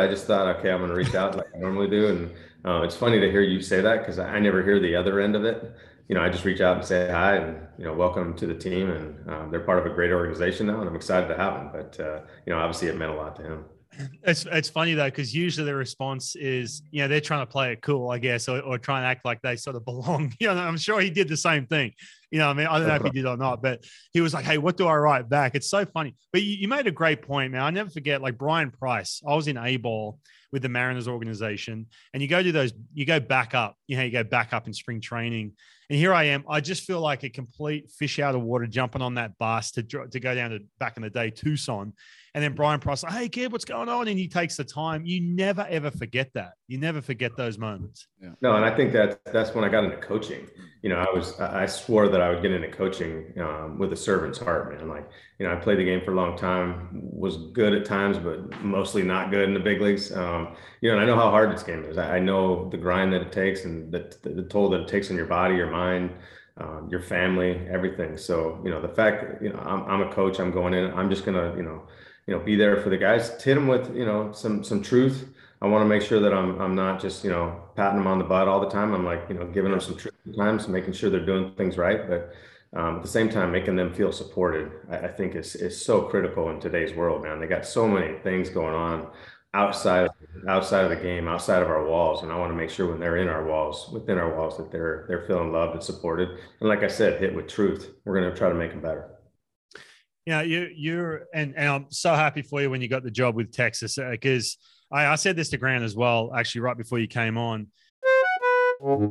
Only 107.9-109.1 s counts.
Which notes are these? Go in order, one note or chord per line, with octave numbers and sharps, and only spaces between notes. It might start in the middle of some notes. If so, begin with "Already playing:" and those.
C5
F#5
B4
C#3
G#2